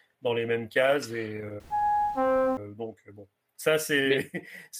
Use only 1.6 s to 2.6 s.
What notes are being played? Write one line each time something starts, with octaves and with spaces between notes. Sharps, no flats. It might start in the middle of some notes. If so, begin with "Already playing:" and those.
G#5
C4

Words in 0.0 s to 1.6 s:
dans les mêmes cases et